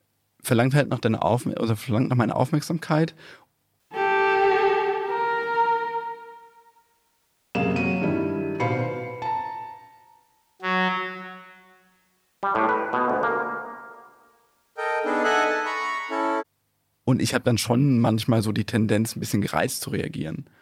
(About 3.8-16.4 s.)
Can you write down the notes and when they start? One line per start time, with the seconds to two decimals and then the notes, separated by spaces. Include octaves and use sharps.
3.94 G4 A4
5.09 A#4
7.55 F#2 C3 A#3 G#4 F5 E7
7.76 F#3 F#4 D#7
8.01 G2 D#3 G3 E4
8.60 B2 C5 F5 B5 C7 C#7
8.75 B4
9.22 A5 A#5
10.62 F#3
12.43 G3
12.55 A2
12.69 B4
12.93 B2
13.10 D2
13.23 A#3
14.77 A4 A#4 D#5 G5
15.05 B3 D4 D#4 G#4 A4
15.24 A4 D#5 E5 F#5 G#5 F#6
15.50 A5
15.66 A#5 B5 C#6
16.10 C#4 E4 A4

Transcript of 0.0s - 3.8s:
verlangt halt nach deiner Aufmerksamkeit, also verlangt nach meiner Aufmerksamkeit